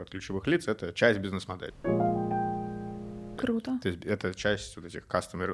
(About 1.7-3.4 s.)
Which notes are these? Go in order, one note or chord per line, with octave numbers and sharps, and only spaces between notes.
A#2 F3 G#3 C#5
F5
G5
G5